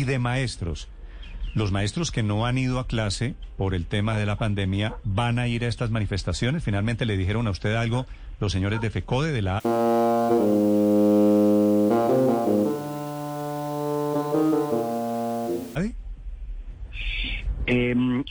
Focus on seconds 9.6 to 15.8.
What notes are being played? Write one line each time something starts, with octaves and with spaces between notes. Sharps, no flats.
A#2
A#2
G#2
A#2
C3
A#2
G#2
D3
D3
D#3
D3
A#2
F2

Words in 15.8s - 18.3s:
ADE. Em,